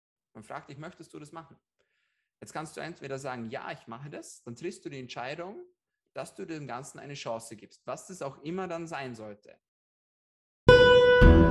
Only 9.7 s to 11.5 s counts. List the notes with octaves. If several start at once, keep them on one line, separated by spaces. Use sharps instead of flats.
B4
E2 F#3